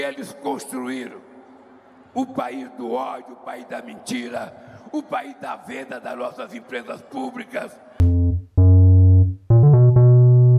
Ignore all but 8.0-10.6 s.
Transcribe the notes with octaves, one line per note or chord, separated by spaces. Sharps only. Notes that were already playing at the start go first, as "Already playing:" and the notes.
Already playing: F2
F#2
A#2
D3
B2
B2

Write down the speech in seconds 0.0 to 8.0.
eles construíram. O país do ódio, o país da mentira, o país da venda das nossas empresas públicas,